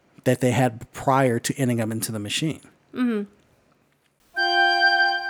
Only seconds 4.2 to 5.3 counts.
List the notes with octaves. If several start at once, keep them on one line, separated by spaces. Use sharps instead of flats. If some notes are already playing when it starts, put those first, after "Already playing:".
F4 G5 G6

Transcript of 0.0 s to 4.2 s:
that they had prior to ending up into the machine. Mm-hmm.